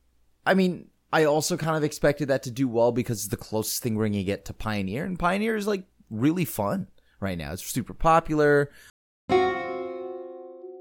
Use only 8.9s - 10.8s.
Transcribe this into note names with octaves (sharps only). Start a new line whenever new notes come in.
C4 F4 F#4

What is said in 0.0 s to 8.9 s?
I mean, I also kind of expected that to do well because it's the closest thing we're gonna get to Pioneer, and Pioneer is like really fun right now. It's super popular.